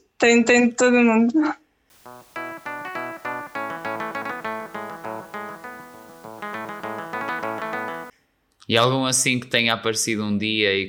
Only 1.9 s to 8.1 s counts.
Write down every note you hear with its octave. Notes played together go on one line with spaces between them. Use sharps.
B2
B2 E4
B2 D4
F#4
B2 E4
B2 D4
A2 C#4
E3
A2 C#4
E3 A3
A2 C#4
C#4
E3 B3
A2 A3
E3
A2 G#3
E3
A2 F#3
E3
A2 G#3
E3
A2 B3
E3
A2
E3
A2
E3 G#3
A2 A3
E3 G#3
A2 G#3
E3
A2 B3
C#4
E3 B3
A2 C#4
E3 A3
A2 B3
E3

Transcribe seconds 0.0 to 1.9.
tem, tem de todo mundo.